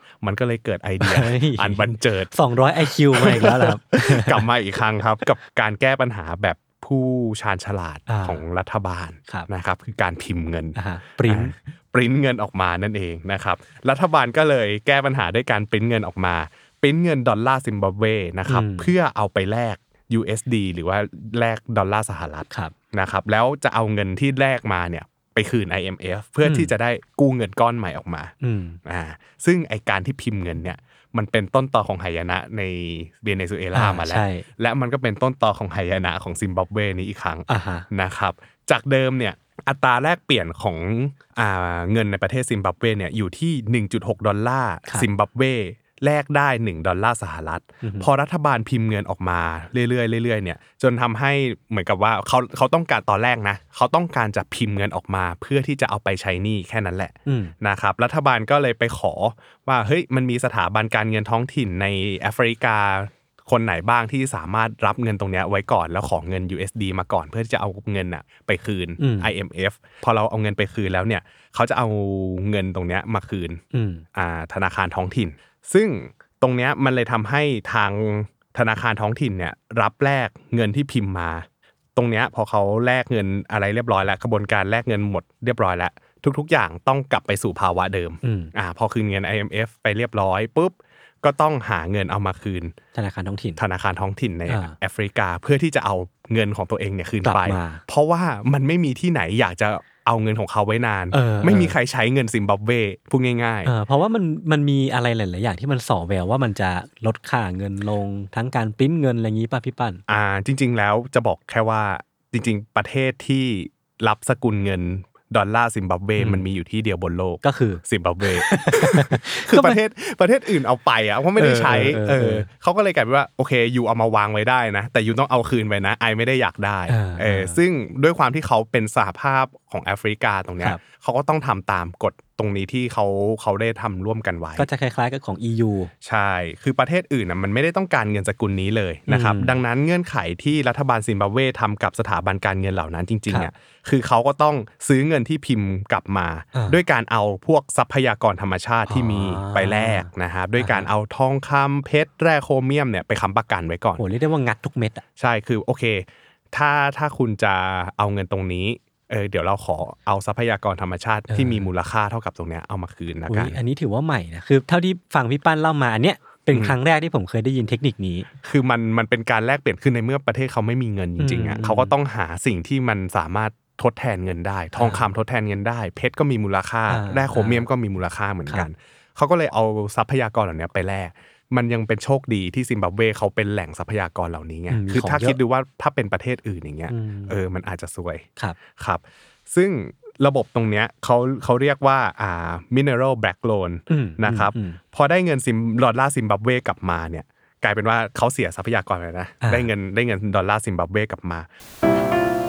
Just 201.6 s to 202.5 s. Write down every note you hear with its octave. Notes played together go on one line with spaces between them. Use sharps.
C2 A#2 G3 E4
F4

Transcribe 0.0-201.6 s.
มันก็เลยเกิดไอเดียเฮ้ยอันบรรเจิดสองร้อยไอคิวมาอีกแล้วเหรอครับกลับมาอีกครั้งครับ กับการแก้ปัญหาแบบผู้ชาญฉลาดอ่าของรัฐบาลครับนะครับคือการพิมพ์เงินอ่าฮะปริ้นปริ้นเงินออกมานั่นเองนะครับรัฐบาลก็เลยแก้ปัญหาด้วยการปริ้นเงินออกมาปริ้นเงินดอลลาร์ซิมบับเวนะครับอืมเพื่อเอาไปแลก USD หรือว่า แลกดอลลาร์สหรัฐครับนะครับแล้วจะเอาเงินที่แลกมาเนี่ยไปคืน IMF เพื่อที่จะได้กู้เงินก้อนใหม่ออกมาอืมอ่า ซึ่งไอการที่พิมพ์เงินเนี่ยมันเป็นต้นตอของไหายนะในเวเนซุเอลาอ่ามาแล้วใช่และมันก็เป็นต้นตอของหายนะของซิมบับเวนี้อีกครั้งอ่าฮะนะครับจากเดิมเนี่ยอัตราแลกเปลี่ยนของ อ่าเงินในประเทศซิมบับเวเนี่ยอยู่ที่ 1.6 ดอลลาร์ครับซิมบับเว แลกได้ 1 ดอลลาร์สหรัฐอือฮึพอรัฐบาลพิมพ์เงินออกมา เรื่อยๆเรื่อยๆเนี่ยจนทำให้เหมือนกับว่าเขาเขาต้องการตอนแรกนะเขาต้องการจะพิมพ์เงินออกมา เพื่อที่จะเอาไปใช้หนี้แค่นั้นแหละอืมนะครับรัฐบาลก็เลยไปขอว่าเฮ้ยมันมีสถาบันการเงินท้องถิ่นในแอฟริกา คนไหนบ้างที่สามารถรับเงินตรงเนี้ยไว้ก่อนแล้วขอเงิน USD มาก่อนเพื่อที่จะเอาเงินอะไปคืนอืม IMF พอเราเอาเงินไปคืนแล้วเนี่ย เขาจะเอาเงินตรงเนี้ยมาคืนอืมอ่าธนาคารท้องถิ่นซึ่งตรงเนี้ยมันเลยทำให้ทางธนาคารท้องถิ่นเนี่ยรับแลกเงินที่พิมพ์มาตรงเนี้ยพอเขาแลกเงินอะไรเรียบร้อยแล้วกระบวนการแลกเงินหมดเรียบร้อยแล้ว ทุกๆ อย่างต้องกลับไปสู่ภาวะเดิมอืมอ่าพอคืนเงิน IMF ไปเรียบร้อยปุ๊บ ก็ต้องหาเงินเอามาคืนธนาคารท้องถิ่น ธนาคารท้องถิ่นในอ่าแอฟริกาเพื่อที่จะเอาเงินของตัวเองเนี่ยคืนกลับไปมาเพราะว่ามันไม่มีที่ไหนอยากจะเอาเงินของเขาไว้นานเออไม่มีเออใครใช้เงินซิมบับเวพูดง่ายเออเพราะว่ามันมันมีอะไรหลาย ๆ อย่างที่มันส่อแววว่ามันจะลดค่าเงินลงทั้งการปริ้นเงินอะไรอย่างนี้ป่ะพี่ปั้นๆอ่าจริง ๆ แล้วจะบอกแค่ว่าจริง ๆ ประเทศที่รับสกุลเงินดอลลาร์ซิมบับเวอืมมันมีอยู่ที่เดียวบนโลกก็คือซิมบับเวคือประเทศประเทศอื่นเอาไปอะเพราะไม่ได้ใช้เออเอเออเอออเขาก็เลยกลายเป็นว่าโอเคยูเอามาวางไว้ได้นะ แต่ยูต้องเอาคืนไปนะไอไม่ได้อยากได้เออเออเออซึ่งด้วยความที่เขาเป็นสหภาพของแอฟริกาตรงเนี้ยครับเขาก็ต้องทำตามกฎ ตรงนี้ที่เขา เขาได้ทำร่วมกันไว้ ก็จะคล้าย ๆ กับของ EU ใช่คือประเทศอื่นนะมันไม่ได้ต้องการเงินสกุลนี้เลยนะครับอืมดังนั้นเงื่อนไขที่รัฐบาลซิมบับเวทำกับสถาบันการเงินเหล่านั้นจริงๆครัอะบคือเขาก็ต้องซื้อเงินที่พิมพ์กลับมาอ่าด้วยการเอาพวกทรัพยากรธรรมชาติที่มีอ่าไปแลกนะครับด้วยการเอาทองคำเพชรแร่โครเมียมเนี่ยไปค้ำประกันไว้ก่อนโหเรียกได้ว่างัดทุกเม็ดอะใช่คือโอเคถ้าถ้าคุณจะเอาเงินตรงนี้เออเดี๋ยวเราขอเอาทรัพยากรธรรมชาติที่เออมีมูลค่าเท่ากับตรงเนี้ยเอามาคืนนะอุ๊กันยอันนี้ถือว่าใหม่นะคือเท่าที่ฟังพี่ปั้นเล่ามาอันเนี้ยเป็นอืมครั้งแรกที่ผมเคยได้ยินเทคนิคนี้คือมันมันเป็นการแลกเปลี่ยนขึ้นในเมื่อประเทศเขาไม่มีเงินจริงๆอะอืมเขาก็ต้องหาสิ่งที่มันสามารถทดแทนเงินได้ ทองคำทดแทนเงินได้ เพชรก็มีมูลค่าอ่าแร่โครเมียมก็มีมูลค่าเหมือนกันครับเขาก็เลยเอาทรัพยากรเหล่านี้ไปแลกมันยังเป็นโชคดีที่ซิมบับเวเขาเป็นแหล่งทรัพยากรเหล่านี้ไงอืมคือถ้าของเยอะคิดดูว่าถ้าเป็นประเทศอื่นอย่างเงี้ยอืมเออมันอาจจะซวยครับครับซึ่ง ระบบตรงเนี้ยเขาเขาเรียกว่าอ่า mineral black loan อืมนะครับอืมพอได้เงินซิมดอลลาร์ซิมบับเวกลับมาเนี่ย กลายเป็นว่าเขาเสียทรัพยากรไปนะอ่าได้เงินได้เงินดอลลาร์ซิมบับเวกลับมา